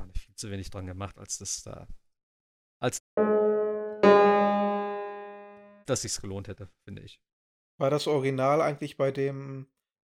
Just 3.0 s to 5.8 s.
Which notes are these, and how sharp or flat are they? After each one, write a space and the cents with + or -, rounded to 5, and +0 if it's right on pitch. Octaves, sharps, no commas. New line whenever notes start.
G#3 +35
G#3 -30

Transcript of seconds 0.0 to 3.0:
ich auch nicht, viel zu wenig dran gemacht, als das da, als